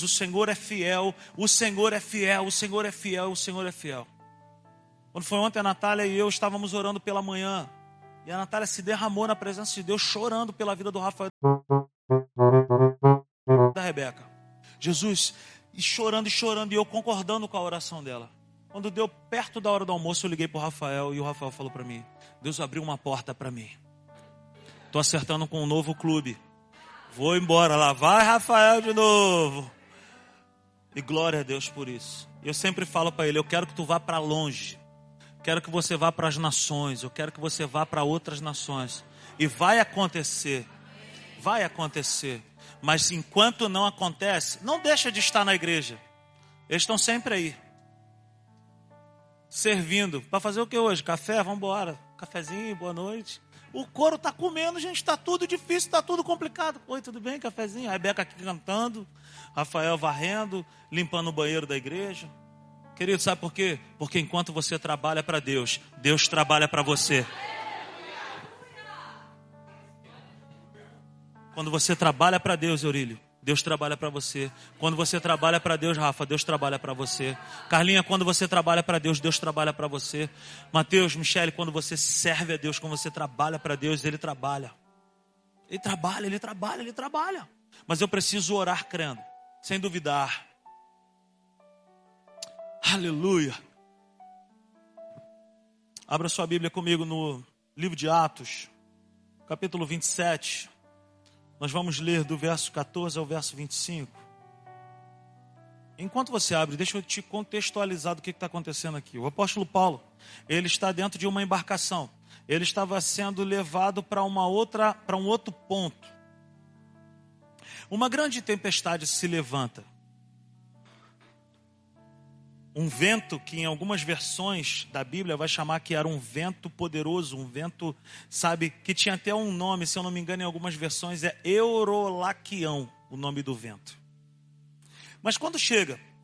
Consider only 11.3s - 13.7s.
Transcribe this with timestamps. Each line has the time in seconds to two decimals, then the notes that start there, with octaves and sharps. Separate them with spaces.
11.44 C#3
11.71 C#3
12.10 C3
12.39 B2
12.51 C3
12.70 B2
12.78 C3
13.04 C#3
13.49 C3
13.57 B2